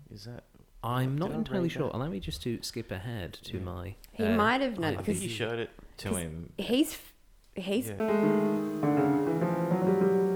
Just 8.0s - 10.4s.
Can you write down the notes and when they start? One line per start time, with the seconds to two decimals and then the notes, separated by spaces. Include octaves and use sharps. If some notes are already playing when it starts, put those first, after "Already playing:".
Already playing: A3
8.08 G#3
8.23 D#3
8.83 D3
8.97 C#3
9.27 E3
9.41 F3
9.71 F#3
9.82 F#3
9.87 G3
10.01 G3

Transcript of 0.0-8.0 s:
Is that? I'm not entirely sure. that? Allow me just to skip ahead to Yeah. my. He uh, might have known I think because he showed it to him. he's he's Yeah.